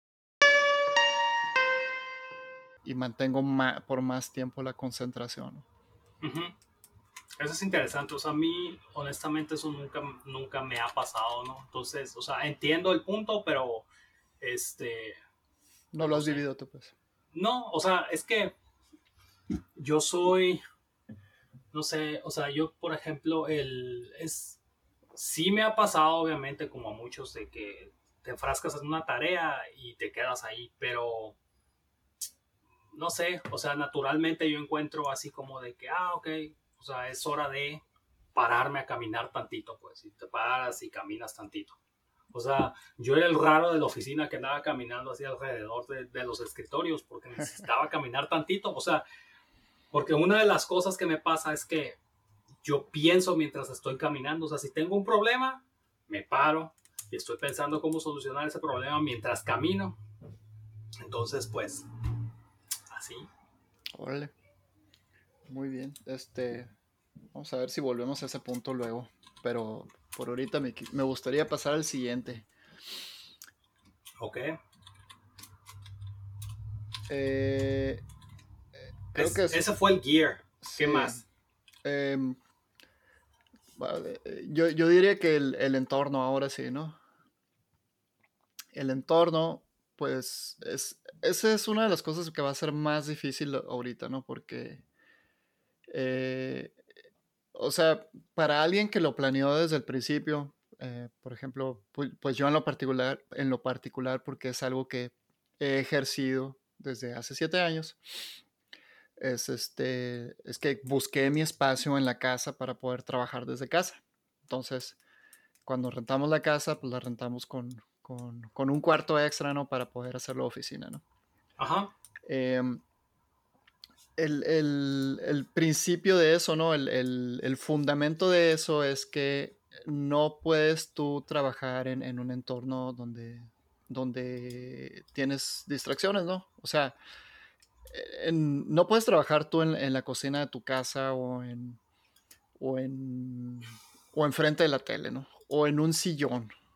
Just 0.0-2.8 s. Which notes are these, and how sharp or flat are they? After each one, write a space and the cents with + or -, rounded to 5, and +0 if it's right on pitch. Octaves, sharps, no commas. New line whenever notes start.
D5 -45
A#5 +5
C5 -15